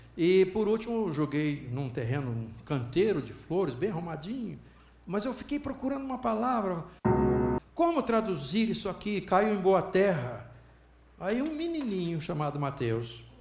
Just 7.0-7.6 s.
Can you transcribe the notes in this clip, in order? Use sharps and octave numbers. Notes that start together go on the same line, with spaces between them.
C#2 B2 F#3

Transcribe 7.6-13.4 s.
Como traduzir isso aqui? Caiu em boa terra. Aí um menininho chamado Mateus